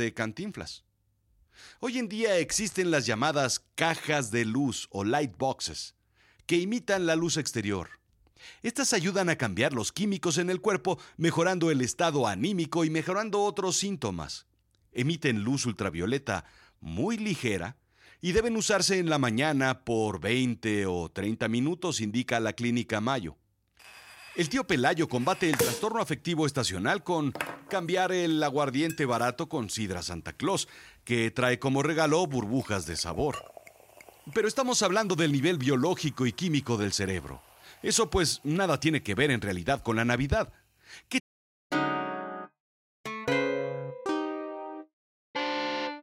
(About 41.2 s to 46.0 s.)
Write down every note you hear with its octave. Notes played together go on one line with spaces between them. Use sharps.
D3 F#3 G#3 C#4 D#4
A3
C#3 B4 C5
D#4 G4
D4 F#4 C5